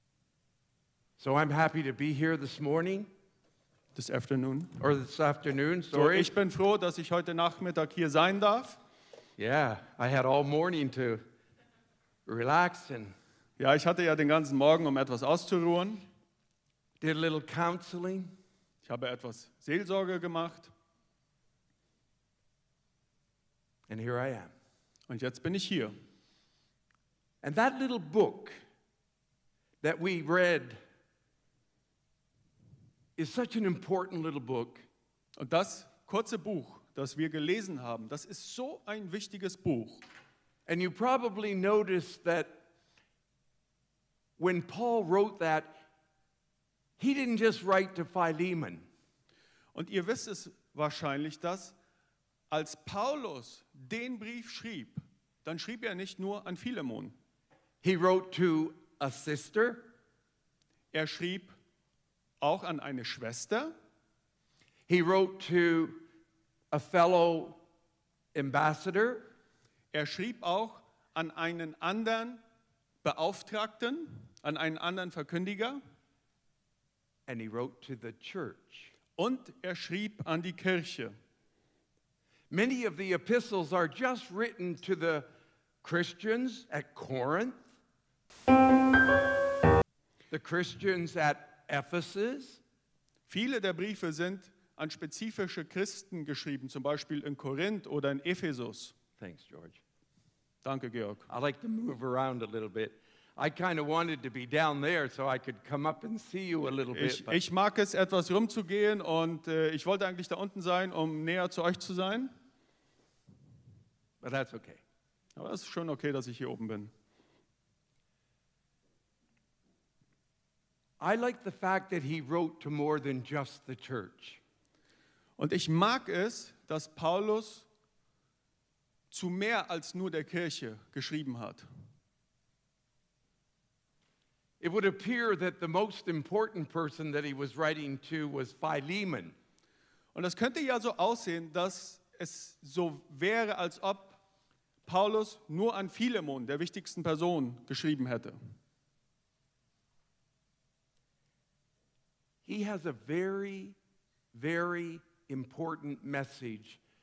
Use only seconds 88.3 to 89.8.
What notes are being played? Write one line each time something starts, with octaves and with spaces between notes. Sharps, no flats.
C4
C4
G6
C#5
D#2